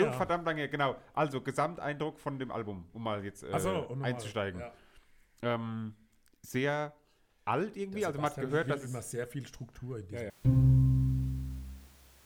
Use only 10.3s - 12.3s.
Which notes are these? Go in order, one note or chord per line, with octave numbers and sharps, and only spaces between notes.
C2 C3